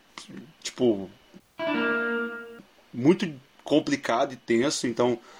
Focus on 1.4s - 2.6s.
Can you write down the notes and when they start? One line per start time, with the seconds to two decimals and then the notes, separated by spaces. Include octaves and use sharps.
1.59 E4
1.67 D4
1.74 A#3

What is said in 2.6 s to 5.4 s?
muito complicado e tenso, então